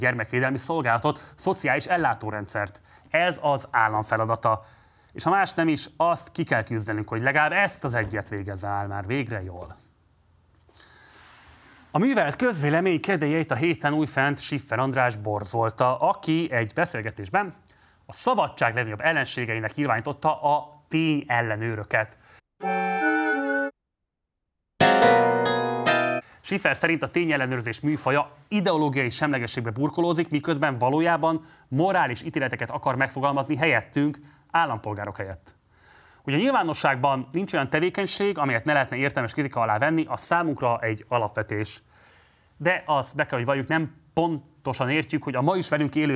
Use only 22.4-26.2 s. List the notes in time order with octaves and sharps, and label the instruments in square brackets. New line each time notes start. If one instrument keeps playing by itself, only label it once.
[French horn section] F#3 [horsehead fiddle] A4 [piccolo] G5
[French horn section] D#4 [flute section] F#6
[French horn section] C#4
[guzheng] F#3 G#3 C4 F4 D5
B2 A#3 B4
G#4
E4 D#5 F5 G5 A5